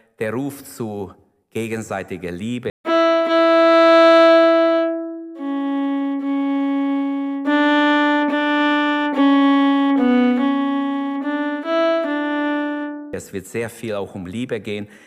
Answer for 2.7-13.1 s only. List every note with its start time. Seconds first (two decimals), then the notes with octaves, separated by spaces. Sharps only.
2.86 E4
3.28 E4
5.38 C#4
6.22 C#4
7.46 D4
8.30 D4
9.14 C#4
9.98 B3
10.40 C#4
11.23 D4
11.65 E4
12.07 D4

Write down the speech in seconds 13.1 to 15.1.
Es wird sehr viel auch um Liebe gehen.